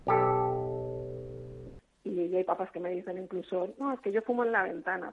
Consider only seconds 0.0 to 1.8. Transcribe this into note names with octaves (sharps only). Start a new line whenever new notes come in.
B1 G4 A4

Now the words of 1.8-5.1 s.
Y hay papás que me dicen incluso, no, es que yo fumo en la ventana,